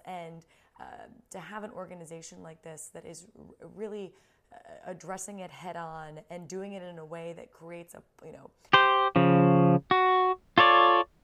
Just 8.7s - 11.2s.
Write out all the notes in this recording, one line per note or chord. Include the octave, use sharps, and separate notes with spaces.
G4 C5
C#3 F3
F#4
F4 A4 C#5 D5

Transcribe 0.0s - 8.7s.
And uh, to have an organization like this that is r- really addressing it head on and doing it in a way that creates a, you know,